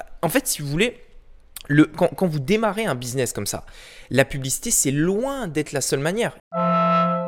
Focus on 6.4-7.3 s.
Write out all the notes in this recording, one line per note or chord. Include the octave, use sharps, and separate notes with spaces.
F3 E5